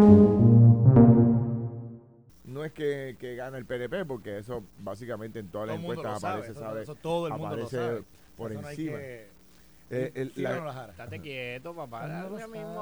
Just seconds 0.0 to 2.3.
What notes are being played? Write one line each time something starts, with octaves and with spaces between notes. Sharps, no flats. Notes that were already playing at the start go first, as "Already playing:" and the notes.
Already playing: G#3
G2
G#2
A#2
C3
A#2
A#2